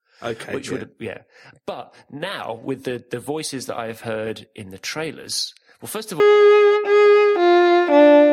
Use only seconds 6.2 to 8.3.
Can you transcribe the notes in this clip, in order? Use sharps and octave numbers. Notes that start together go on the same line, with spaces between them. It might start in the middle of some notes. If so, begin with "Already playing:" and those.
Already playing: G#4
G#4
F4
D4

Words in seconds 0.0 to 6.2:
Okay. which yeah. would have, yeah. But now with the the voices that I've heard in the trailers, well, first of